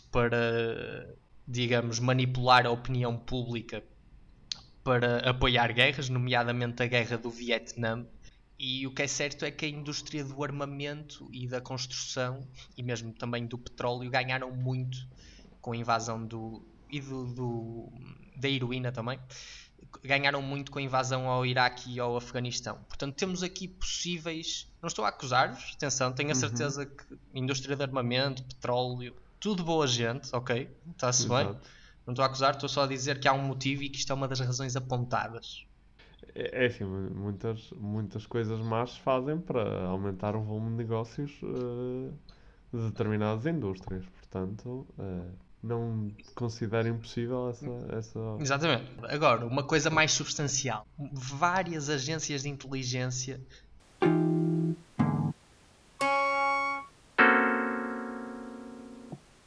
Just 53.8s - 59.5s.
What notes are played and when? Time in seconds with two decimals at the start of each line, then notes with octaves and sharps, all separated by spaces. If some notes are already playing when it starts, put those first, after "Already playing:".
54.02 E3 D#4 F4 G4
54.99 E2 G#2 D3 A#3
56.01 C#4 C#6
57.18 A#3 C4 C#4 F#4 A4